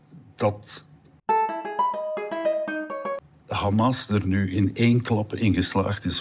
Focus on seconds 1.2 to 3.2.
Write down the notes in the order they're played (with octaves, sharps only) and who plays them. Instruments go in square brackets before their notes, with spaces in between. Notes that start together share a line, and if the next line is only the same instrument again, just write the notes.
[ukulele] A4
E4
G#4
B5
D#5
G#4
E4
D#5
D#4
C#5
C#5